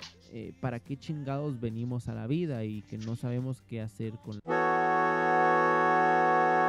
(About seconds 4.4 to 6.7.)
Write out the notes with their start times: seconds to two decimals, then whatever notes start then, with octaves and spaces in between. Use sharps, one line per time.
4.47 E3 B3 F#4 A4 C#5